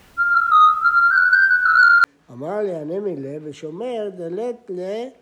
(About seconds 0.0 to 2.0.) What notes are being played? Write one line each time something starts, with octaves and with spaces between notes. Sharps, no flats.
F6
E6
D#6
E6
F6
F6
G6
F#6
G6
F#6
E6
F#6
F6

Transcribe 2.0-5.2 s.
אמר לי, אני מילה, ושומר דלת ל...